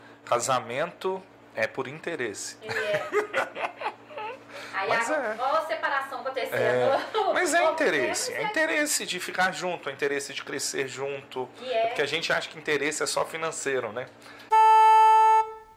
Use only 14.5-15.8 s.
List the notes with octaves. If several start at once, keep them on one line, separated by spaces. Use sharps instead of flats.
A4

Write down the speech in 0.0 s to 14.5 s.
Casamento é por interesse. É. Aí Mas a, é. ó a separação acontecendo. É, Mas é interesse, é é interesse de ficar junto, é interesse de crescer junto. E é. Porque a gente acha que interesse é só financeiro, né?